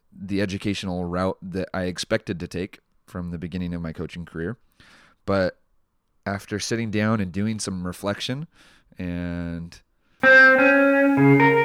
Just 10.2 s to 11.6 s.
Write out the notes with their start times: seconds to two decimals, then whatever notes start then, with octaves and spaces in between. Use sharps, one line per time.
10.23 C4
10.58 C#4
11.17 C#3
11.40 A#4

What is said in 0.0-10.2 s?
the educational route that I expected to take from the beginning of my coaching career. But after sitting down and doing some reflection and